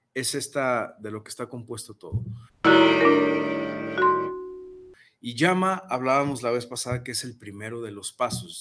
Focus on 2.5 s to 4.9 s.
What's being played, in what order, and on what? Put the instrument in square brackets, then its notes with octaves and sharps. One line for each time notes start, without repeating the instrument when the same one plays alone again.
[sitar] A2 D#3 G3 [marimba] E4 F#4
[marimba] D4 A#4
F#4 C6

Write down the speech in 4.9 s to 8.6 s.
Y llama, hablábamos la vez pasada que es el primero de los pasos.